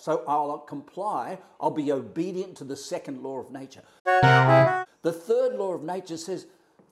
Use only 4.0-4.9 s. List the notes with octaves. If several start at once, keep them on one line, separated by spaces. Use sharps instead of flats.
F#4 C#5
C3 A#4 F#5
E4 G#4
F#4